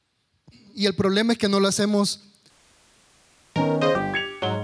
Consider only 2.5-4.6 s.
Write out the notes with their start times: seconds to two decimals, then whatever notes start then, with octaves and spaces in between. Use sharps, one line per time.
3.56 D#3 B3 C#4 A#4
3.81 C#3 C5 D#5
3.95 G1 G4
4.14 G#6 C#7 F7
4.42 G#2 F#3 G7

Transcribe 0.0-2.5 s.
Y el problema es que no lo hacemos